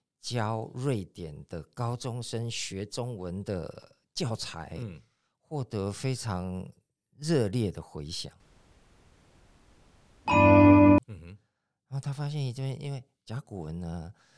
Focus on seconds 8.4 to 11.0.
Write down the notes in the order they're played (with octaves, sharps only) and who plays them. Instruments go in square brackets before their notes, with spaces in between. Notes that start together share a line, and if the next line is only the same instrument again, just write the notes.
[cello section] E2 G2 D4 [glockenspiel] A5 B5 D#7